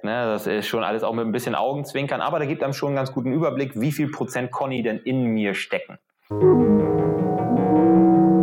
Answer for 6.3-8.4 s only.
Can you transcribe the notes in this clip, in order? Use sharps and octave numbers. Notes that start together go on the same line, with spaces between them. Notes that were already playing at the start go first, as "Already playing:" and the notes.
Already playing: G#2 D#4
D#3 F#4
B3
D#2
G#3
E1
E1
F#3
A#2
B3
B1 C#4
D#4
B1
E4
F#3
D#3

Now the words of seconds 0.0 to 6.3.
Ne? Das ist schon alles auch mit ein bisschen Augenzwinkern, aber da gibt einem schon einen ganz guten Überblick, wie viel Prozent Conny denn in mir stecken.